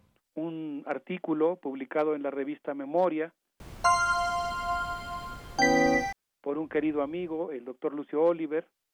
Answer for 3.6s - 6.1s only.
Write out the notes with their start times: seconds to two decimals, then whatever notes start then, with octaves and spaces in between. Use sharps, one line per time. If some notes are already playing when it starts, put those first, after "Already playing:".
3.84 F5 C6 F6
5.59 E3 B3 C#4 G5 B6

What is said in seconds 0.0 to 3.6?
un artículo publicado en la revista Memoria